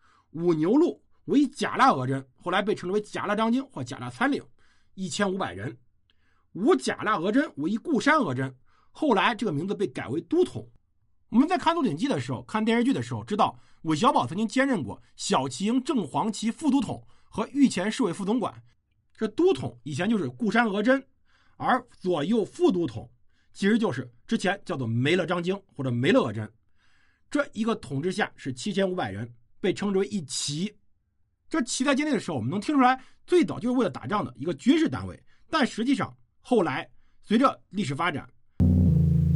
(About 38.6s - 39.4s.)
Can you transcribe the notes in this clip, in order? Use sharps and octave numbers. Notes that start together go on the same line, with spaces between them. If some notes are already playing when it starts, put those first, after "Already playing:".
Already playing: F2 D3 F#3 B3
E2 C#3 E3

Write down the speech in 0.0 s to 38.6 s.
五牛录为甲剌额真，后来被称之为甲剌张京或甲剌参领，一千五百人；五甲剌额真为固山额真，后来这个名字被改为都统。我们在看《鹿鼎记》的时候，看电视剧的时候，知道韦小宝曾经兼任过小旗营正黄旗副都统。和御前侍卫副总管，这都统以前就是固山额真，而左右副都统其实就是之前叫做梅勒张京或者梅勒额真。这一个统治下是七千五百人，被称之为一旗。这旗在建立的时候，我们能听出来，最早就是为了打仗的一个军事单位。但实际上，后来随着历史发展，